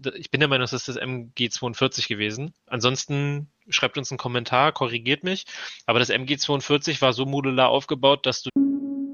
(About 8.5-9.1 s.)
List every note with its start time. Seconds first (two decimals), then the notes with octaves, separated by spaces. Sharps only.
8.56 C#4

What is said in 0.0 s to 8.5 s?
ich bin der Meinung, das ist das MG42 gewesen. Ansonsten schreibt uns einen Kommentar, korrigiert mich. Aber das MG42 war so modular aufgebaut, dass du